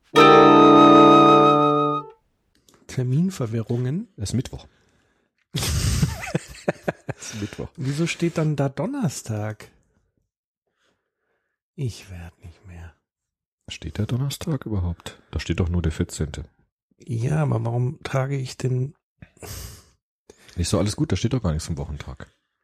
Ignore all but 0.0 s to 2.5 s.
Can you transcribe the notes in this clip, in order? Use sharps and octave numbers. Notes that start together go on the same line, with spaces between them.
D3 G#3 D4 E4 G4 A4 A#4 D#6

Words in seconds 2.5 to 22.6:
Terminverwirrungen. Es ist Mittwoch. es ist Mittwoch. Wieso steht dann da Donnerstag? Ich werd nicht mehr. Steht der Donnerstag überhaupt? Da steht doch nur der 14. Ja, aber warum trage ich denn Nicht so alles gut, da steht doch gar nichts vom Wochentag.